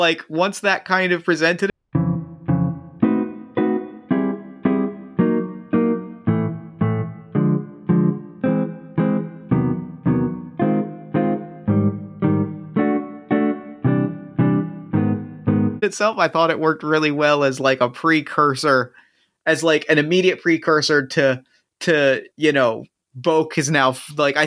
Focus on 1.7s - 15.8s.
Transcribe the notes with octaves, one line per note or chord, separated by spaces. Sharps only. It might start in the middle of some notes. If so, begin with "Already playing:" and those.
F2 C#3 E3
F2 C#3 E3
A3 C4 D#4 F#4 B4
A3 C4 D#4 F#4 B4
G3 C4 E4 G#4
G3 C4 E4 G#4
F#3 A#3 D#4
F#3 A#3 D#4
A2 E3 A3
A2 E3 A3
D3 F3 G#3
D3 F3 G#3
E3 G#3 C4
E3 G#3 C4
E2 C3 D#3 F#3 B3
E2 C3 D#3 F#3 B3
D#3 G#3 C4 F4
D#3 G#3 C4 F4
G#2 D#3 G3
G#2 D#3 G3
A3 D4 F#4
A3 D4 F#4
C3 E3 G3 B3 D4
C3 E3 G3 B3 D4
G#2 D#3 G#3 B3
G#2 D#3 G#3 B3